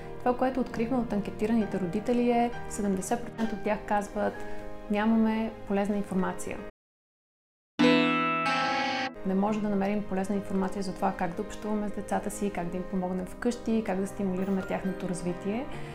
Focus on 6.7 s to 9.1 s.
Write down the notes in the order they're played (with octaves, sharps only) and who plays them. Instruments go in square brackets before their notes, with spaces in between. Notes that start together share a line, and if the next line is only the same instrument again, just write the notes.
[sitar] E3 [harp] B3 [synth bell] D4 B4
[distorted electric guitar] C4 C#4 [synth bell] G6